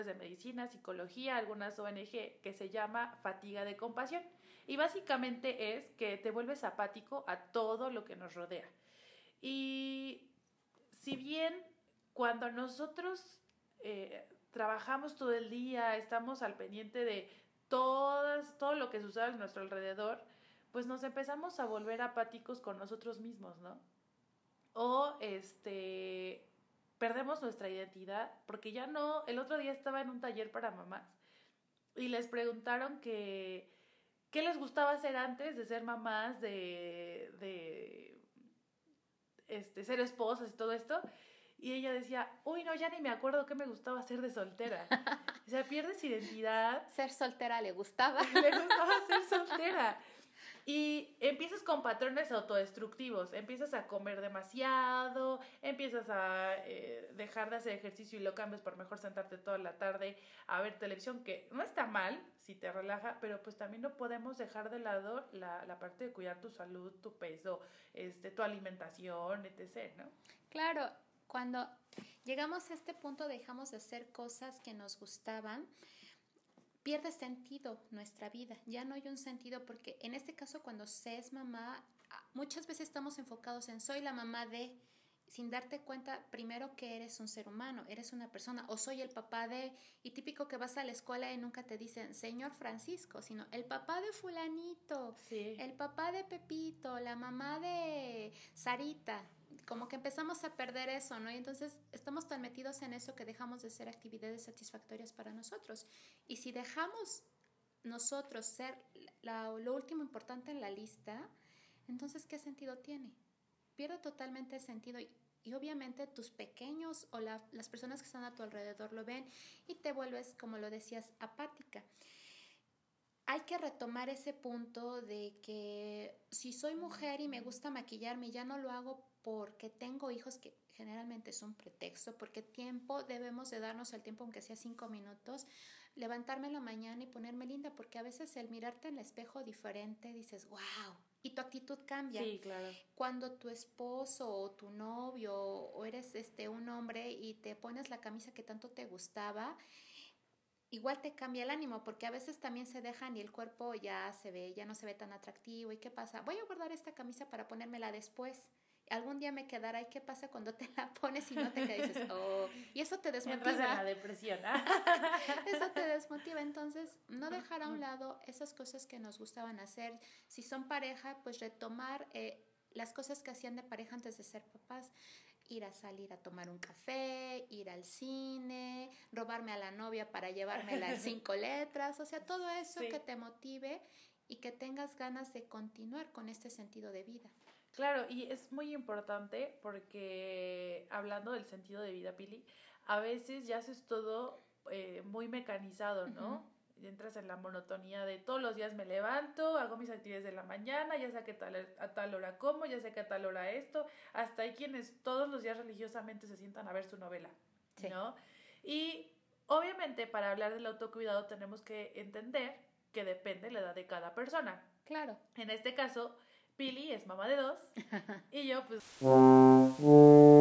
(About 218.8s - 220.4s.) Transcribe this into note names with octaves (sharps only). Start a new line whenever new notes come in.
C3
D3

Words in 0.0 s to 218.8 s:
de medicina, psicología, algunas ONG, que se llama fatiga de compasión. Y básicamente es que te vuelves apático a todo lo que nos rodea. Y si bien cuando nosotros eh, trabajamos todo el día, estamos al pendiente de todas, todo lo que sucede a nuestro alrededor, pues nos empezamos a volver apáticos con nosotros mismos, ¿no? O este perdemos nuestra identidad, porque ya no, el otro día estaba en un taller para mamás y les preguntaron que qué les gustaba hacer antes de ser mamás, de, de este, ser esposas y todo esto. Y ella decía, uy, no, ya ni me acuerdo qué me gustaba hacer de soltera. O sea, pierdes identidad. Ser soltera le gustaba. le gustaba ser soltera. Y empiezas con patrones autodestructivos, empiezas a comer demasiado, empiezas a eh, dejar de hacer ejercicio y lo cambias por mejor sentarte toda la tarde a ver televisión, que no está mal si te relaja, pero pues también no podemos dejar de lado la, la parte de cuidar tu salud, tu peso, este, tu alimentación, etc., ¿no? Claro, cuando llegamos a este punto dejamos de hacer cosas que nos gustaban pierde sentido nuestra vida, ya no hay un sentido porque en este caso cuando se es mamá, muchas veces estamos enfocados en soy la mamá de, sin darte cuenta primero que eres un ser humano, eres una persona, o soy el papá de, y típico que vas a la escuela y nunca te dicen señor Francisco, sino el papá de fulanito, el papá de Pepito, la mamá de Sarita, como que empezamos a perder eso, ¿no? Y entonces estamos tan metidos en eso que dejamos de ser actividades satisfactorias para nosotros. Y si dejamos nosotros ser lo último importante en la lista, entonces ¿qué sentido tiene? Pierde totalmente sentido. Y, obviamente tus pequeños o las personas que están a tu alrededor lo ven y te vuelves, como lo decías, apática hay que retomar ese punto de que si soy mujer y me gusta maquillarme, ya no lo hago porque tengo hijos que generalmente es un pretexto, porque tiempo debemos de darnos el tiempo, aunque sea cinco minutos, levantarme en la mañana y ponerme linda, porque a veces el mirarte en el espejo diferente dices, wow, y tu actitud cambia. Sí, claro. Cuando tu esposo o tu novio o eres este un hombre y te pones la camisa que tanto te gustaba, igual te cambia el ánimo, porque a veces también se dejan y el cuerpo ya se ve, ya no se ve tan atractivo. ¿Y qué pasa? Voy a guardar esta camisa para ponérmela después. Algún día me quedará. ¿Y qué pasa cuando te la pones y no te quedas? Dices, oh, y eso te desmotiva. En la depresión. eso te desmotiva. Entonces, no dejar a un lado esas cosas que nos gustaban hacer. Si son pareja, pues retomar eh, las cosas que hacían de pareja antes de ser papás ir a salir a tomar un café, ir al cine, robarme a la novia para llevarme las cinco letras, o sea, todo eso que te motive y que tengas ganas de continuar con este sentido de vida. Claro, y es muy importante porque hablando del sentido de vida, Pili, a veces ya haces todo eh, muy mecanizado, ¿no? entras en la monotonía de todos los días me levanto, hago mis actividades de la mañana, ya sé que tal, a tal hora como, ya sé que a tal hora esto, hasta hay quienes todos los días religiosamente se sientan a ver su novela, ¿no? Y obviamente para hablar del autocuidado tenemos que entender que depende la edad de cada persona. Claro. En este caso, Pili es mamá de dos y yo pues